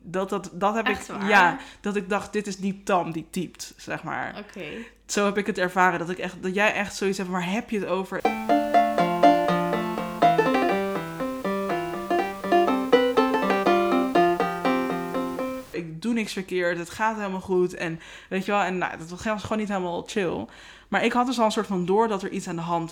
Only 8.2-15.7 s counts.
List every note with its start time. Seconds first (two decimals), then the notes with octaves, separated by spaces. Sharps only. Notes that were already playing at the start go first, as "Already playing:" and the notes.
8.25 A3 G5
8.49 D4 F5
8.74 A3 F5
8.98 F3 F5
9.23 D4 F5
9.48 F3
9.73 A3
9.98 F3
10.22 E3 F5
10.38 A4
10.46 C4
10.54 G4
10.62 F4
10.69 G3 G4
10.95 E3
11.20 C4
11.44 G3
11.69 E3 F4
11.93 G3
12.10 F4
12.19 G3 G4
12.44 G3
12.52 F4
12.67 C4 A4
12.92 C4 B4
13.17 C4 A4
13.34 A4
13.42 G3
13.50 G4
13.66 G3 F4
13.92 C4
14.15 F3 F4
14.40 F3 G4
14.65 C4 G4
14.90 F3
15.14 C4
15.39 C4